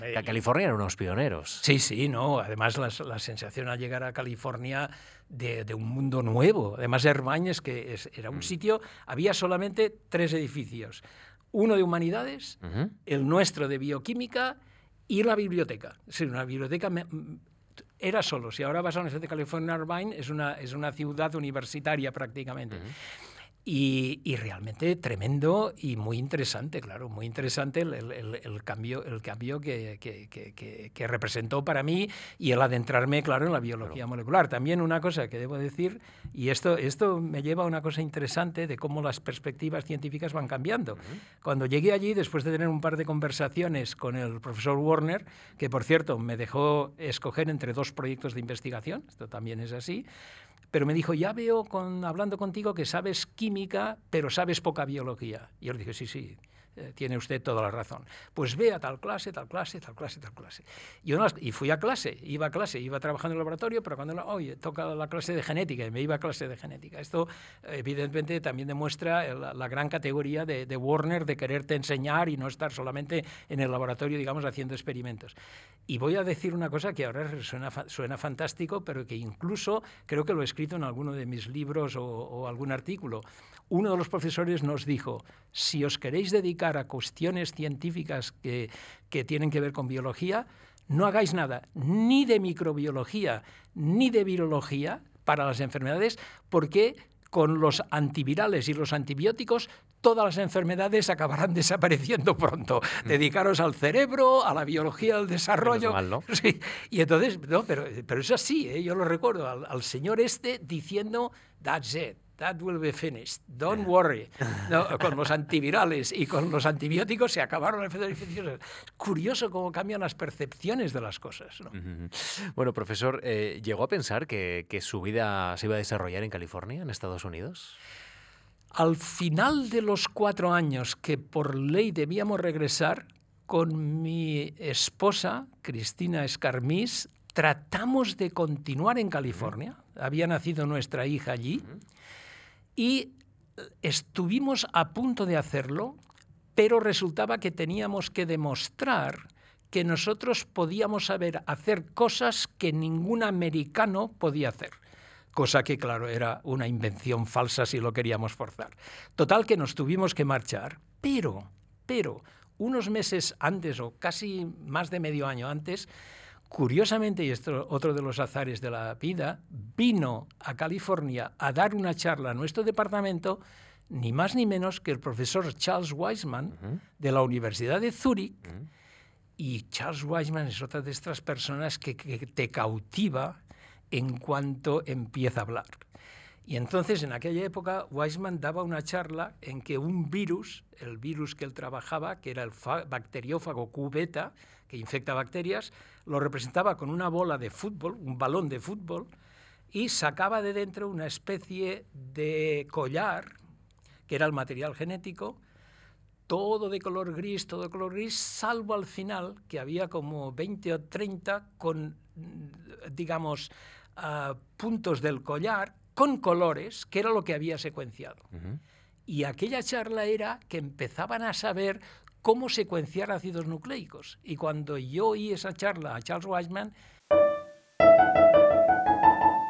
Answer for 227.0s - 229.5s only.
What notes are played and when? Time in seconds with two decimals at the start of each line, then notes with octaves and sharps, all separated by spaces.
227.11 D5
227.80 E5
227.98 F#5
228.15 E5
228.34 D5
228.50 E5
228.68 F#5
228.86 G#5
229.03 A5
229.21 A5